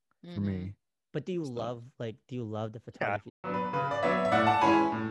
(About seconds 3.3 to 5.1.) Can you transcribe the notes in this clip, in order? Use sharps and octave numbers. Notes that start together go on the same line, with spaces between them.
F#3 B3 D4
B4
C#3 B4
D5
F#3 B3 D4 C#5 E5
E5
A2 D5 F#5
F#5 A5
E3 G#3 C#4 E4 G#5 B5
A2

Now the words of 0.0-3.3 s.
for Mhm. me. But do you stuff. love like do you love the Yeah, I photography?